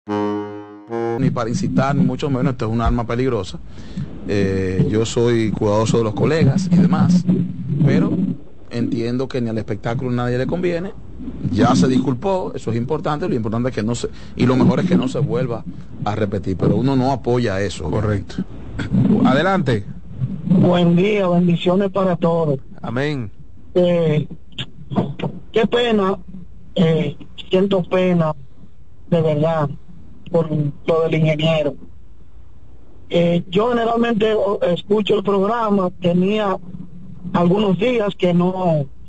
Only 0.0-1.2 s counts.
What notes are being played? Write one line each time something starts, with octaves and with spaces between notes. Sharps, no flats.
G#2
A#2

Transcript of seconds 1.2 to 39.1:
ni para incitar, ni mucho menos. Esto es un arma peligrosa. Eh, yo soy cuidadoso de los colegas y demás, pero entiendo que ni al espectáculo nadie le conviene. Ya se disculpó, eso es importante. Lo importante es que no se, y lo mejor es que no se vuelva a repetir. Pero uno no apoya eso. Correcto. Adelante. Buen día, bendiciones para todos. Amén. Eh, qué pena, eh, siento pena, de verdad, por lo del ingeniero. Eh, yo generalmente escucho el programa, tenía algunos días que no,